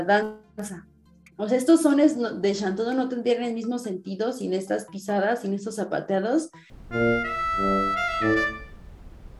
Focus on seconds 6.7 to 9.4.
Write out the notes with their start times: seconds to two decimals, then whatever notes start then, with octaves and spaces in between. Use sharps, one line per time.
6.92 A#2 F5
7.24 E5
7.56 G2
7.96 F5
8.09 E5
8.21 A2 D5
8.36 D5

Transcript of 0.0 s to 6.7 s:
danza. O sea, estos sones de chantodo no tendrían el mismo sentido sin estas pisadas, sin estos zapateados